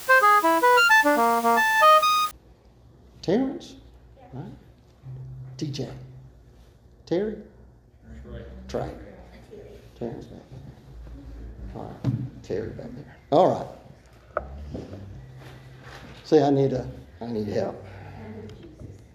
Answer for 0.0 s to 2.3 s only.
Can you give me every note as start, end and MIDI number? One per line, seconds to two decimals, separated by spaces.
0.09 0.18 72
0.22 0.38 68
0.43 0.58 64
0.62 0.76 71
0.77 0.87 89
0.90 1.00 81
1.05 1.15 62
1.17 1.38 58
1.43 1.56 58
1.57 1.81 81
1.82 1.97 75
2.02 2.24 87